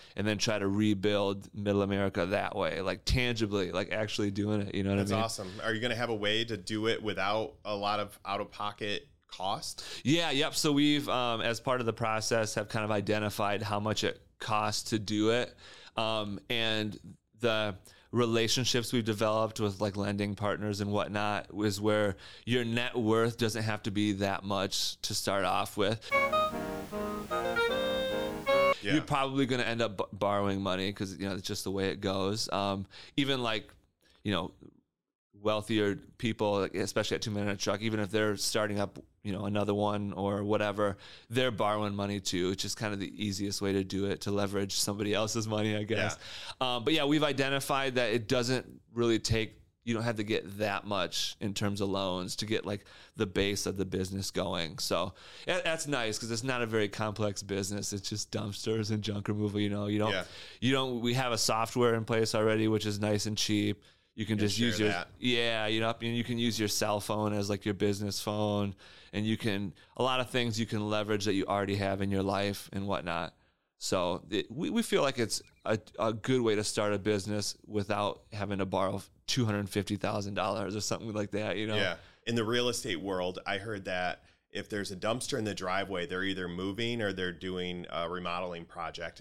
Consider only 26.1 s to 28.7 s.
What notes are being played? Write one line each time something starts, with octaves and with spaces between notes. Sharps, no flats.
A#2 G#3 C#5
D#5
G2 D#3 A#3
D#2 D#3 G#3
A#2 F3 A#3 D#5
C5
A#4
G2 G3 A#3 C5
G#2 D#3 A#3
C3 G3 C#5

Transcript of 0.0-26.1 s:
and then try to rebuild Middle America that way, like tangibly, like actually doing it. You know what That's I mean? That's awesome. Are you going to have a way to do it without a lot of out of pocket cost? Yeah, yep. So we've, um, as part of the process, have kind of identified how much it costs to do it, um, and the relationships we've developed with like lending partners and whatnot is where your net worth doesn't have to be that much to start off with.